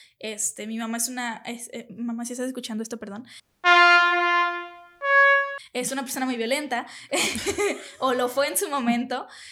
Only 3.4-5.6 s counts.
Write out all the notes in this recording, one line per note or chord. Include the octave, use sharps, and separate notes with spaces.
F4
F4
C#5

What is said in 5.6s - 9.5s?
es una persona muy violenta, o lo fue en su momento,